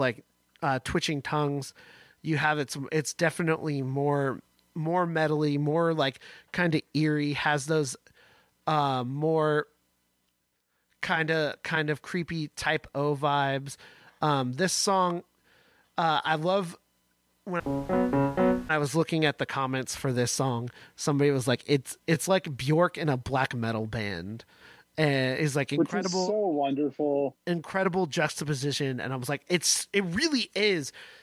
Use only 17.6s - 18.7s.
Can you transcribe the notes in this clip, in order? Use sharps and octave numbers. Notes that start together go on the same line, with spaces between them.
C#3
F#3 B3
C#3
F#3 B3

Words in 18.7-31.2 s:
I was looking at the comments for this song, somebody was like, "It's it's like Bjork in a black metal band," and it's like incredible, so wonderful. incredible juxtaposition. And I was like, "It's it really is."